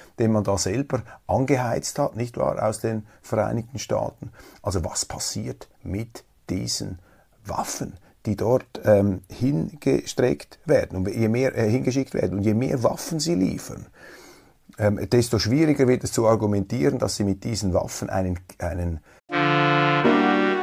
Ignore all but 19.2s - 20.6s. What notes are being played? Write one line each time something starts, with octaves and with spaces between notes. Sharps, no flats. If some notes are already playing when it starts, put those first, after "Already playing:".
D3 F3
G3 A#3 D4 E4 F#4